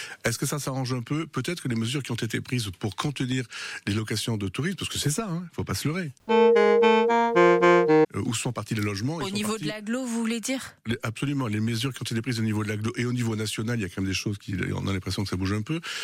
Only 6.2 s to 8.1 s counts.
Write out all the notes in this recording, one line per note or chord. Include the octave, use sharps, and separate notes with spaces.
A3 A#4
G#3
A3
A#3
F3
F3
D#3 A#4